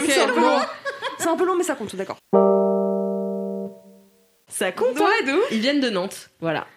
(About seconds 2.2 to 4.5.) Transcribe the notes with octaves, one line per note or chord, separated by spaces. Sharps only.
G3 G4 A#4 D5 E5